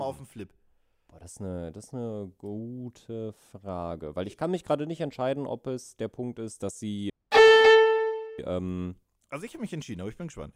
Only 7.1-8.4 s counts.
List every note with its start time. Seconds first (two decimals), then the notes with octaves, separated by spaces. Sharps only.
7.32 A4